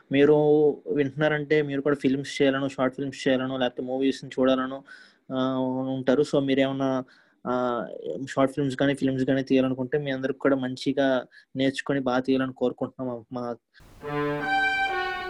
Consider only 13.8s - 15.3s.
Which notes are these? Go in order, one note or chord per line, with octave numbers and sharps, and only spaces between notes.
D3
G5
F#4